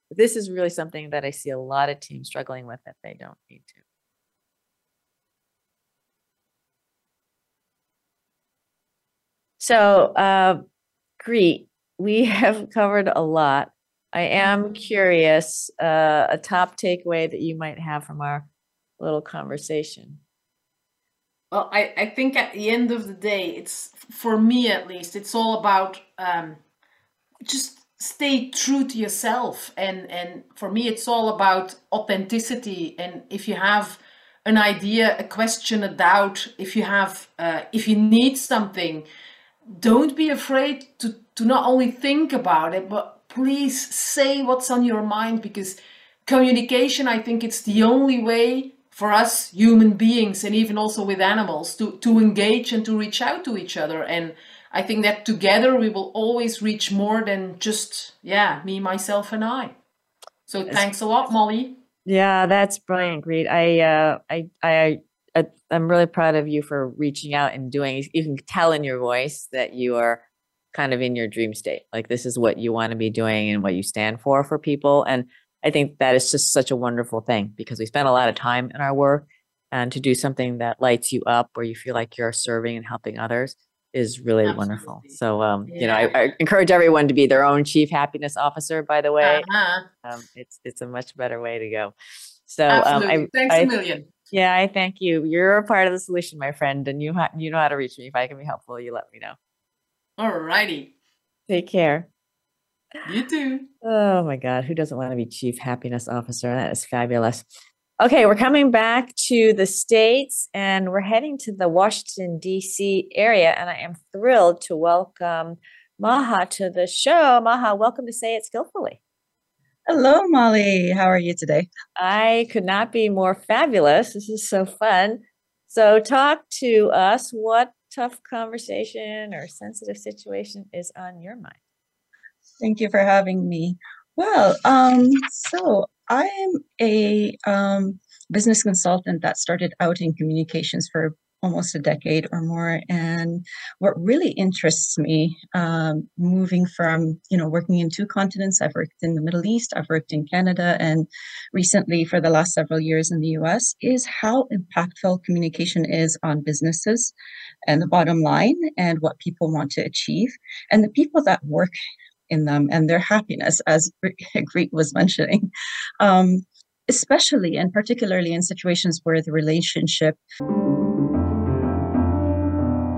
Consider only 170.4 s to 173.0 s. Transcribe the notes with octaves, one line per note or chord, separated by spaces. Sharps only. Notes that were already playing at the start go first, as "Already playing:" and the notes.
Already playing: D3 C4
G3
D3
G3
D3
F2
A3
C3
F2
C3
F2
D4
D4
D4
B2